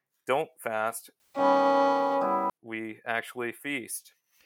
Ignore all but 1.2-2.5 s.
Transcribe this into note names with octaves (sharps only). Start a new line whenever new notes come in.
D#3 G3 B3 C#4
G3 B3 E4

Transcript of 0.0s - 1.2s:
don't fast.